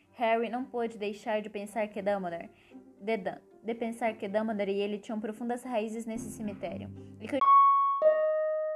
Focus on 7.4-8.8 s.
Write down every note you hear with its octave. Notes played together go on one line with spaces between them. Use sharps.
C#6
D#5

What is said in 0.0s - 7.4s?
Harry não pôde deixar de pensar que Dumbledore, de de pensar que Dumbledore e ele tinham profundas raízes nesse cemitério, e que o